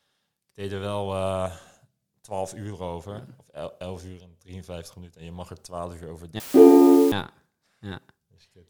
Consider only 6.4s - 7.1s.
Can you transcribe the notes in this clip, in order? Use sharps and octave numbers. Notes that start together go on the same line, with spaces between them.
C#4 F4 A4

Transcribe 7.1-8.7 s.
ja. ja. Dus